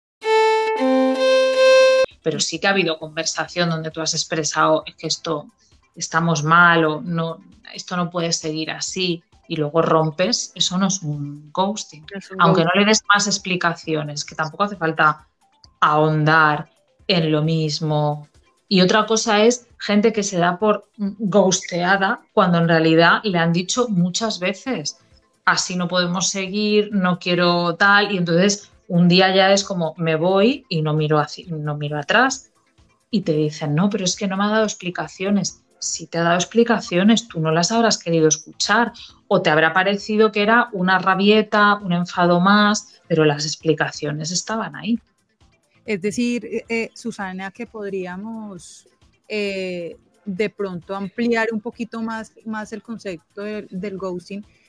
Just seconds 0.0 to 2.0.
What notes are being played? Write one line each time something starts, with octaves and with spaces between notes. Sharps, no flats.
A4
C4
C5
C5